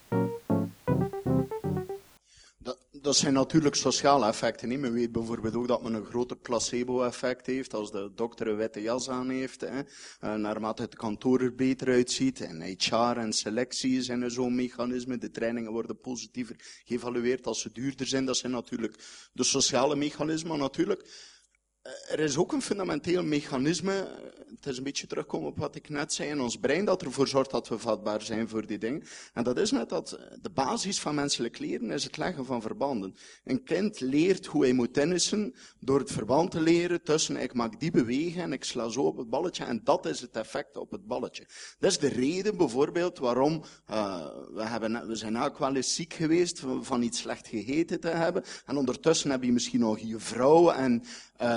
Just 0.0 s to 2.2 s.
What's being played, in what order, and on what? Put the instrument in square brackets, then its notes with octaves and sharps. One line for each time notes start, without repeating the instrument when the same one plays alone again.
[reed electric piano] A#2 F#3 A#3 C#4 A#4
G#2 F3 A3 C#4
F2 C3 D#3 F#3 B4
G4
G4
E2 C3 E3 G3 C4 F#4
G4
A4
F#2 D3 F#3 G4
F#4
G4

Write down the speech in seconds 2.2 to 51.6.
Dat, dat zijn natuurlijk sociale effecten. Niet? Men weet bijvoorbeeld ook dat men een groter placebo-effect heeft als de dokter een witte jas aan heeft. Hè. Uh, naarmate het kantoor er beter uitziet. En HR en selectie zijn zo'n mechanisme. De trainingen worden positiever geëvalueerd als ze duurder zijn. Dat zijn natuurlijk de sociale mechanismen natuurlijk. Eh, er is ook een fundamenteel mechanisme, eh, het is een beetje terugkomen op wat ik net zei, in ons brein dat ervoor zorgt dat we vatbaar zijn voor die dingen. En dat is net dat eh, de basis van menselijk leren is het leggen van verbanden. Een kind leert hoe hij moet tennissen door het verband te leren tussen ik maak die bewegen en ik sla zo op het balletje en dat is het effect op het balletje. Dat is de reden bijvoorbeeld waarom we, hebben, we zijn ook wel eens ziek geweest van iets slecht gegeten te hebben en ondertussen heb je misschien nog je vrouw en